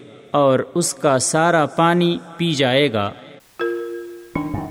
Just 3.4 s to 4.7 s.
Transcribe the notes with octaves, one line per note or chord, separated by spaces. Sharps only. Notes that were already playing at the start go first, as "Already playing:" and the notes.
F4 A#4
D#3 D4
F#2 D#3